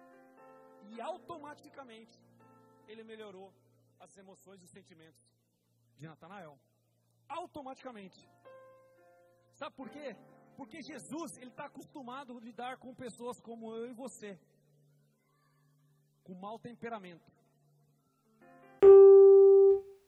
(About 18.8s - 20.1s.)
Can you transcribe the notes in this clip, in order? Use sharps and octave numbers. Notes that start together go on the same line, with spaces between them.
G4